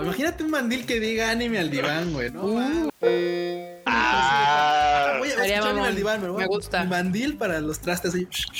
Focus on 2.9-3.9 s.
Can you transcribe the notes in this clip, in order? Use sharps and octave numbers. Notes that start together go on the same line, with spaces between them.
F3 A#4 B4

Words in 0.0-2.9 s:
Imagínate un mandil que diga anime al diván, güey. No, Uh.